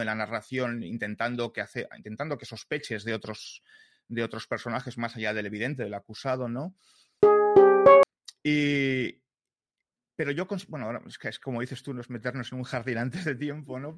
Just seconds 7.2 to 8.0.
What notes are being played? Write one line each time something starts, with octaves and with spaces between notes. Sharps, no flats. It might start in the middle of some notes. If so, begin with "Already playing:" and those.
G#4
G4
C#5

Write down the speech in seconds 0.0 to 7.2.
de la narración, intentando que, hace, intentando que sospeches de otros, de otros personajes más allá del evidente, del acusado, ¿no?